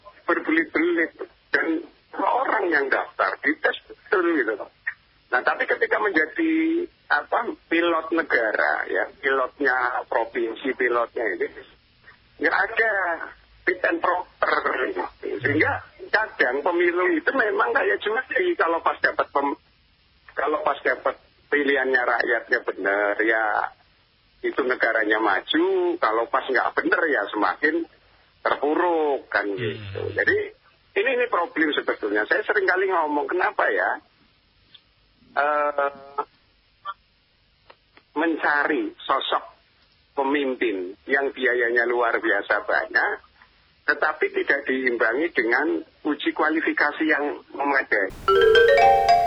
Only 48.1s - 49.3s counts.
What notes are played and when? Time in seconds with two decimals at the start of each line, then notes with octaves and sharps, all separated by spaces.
48.28 G4
48.35 A#4
48.41 A4
48.55 A#4
48.68 C#5
48.77 F5
48.82 G5
49.09 F5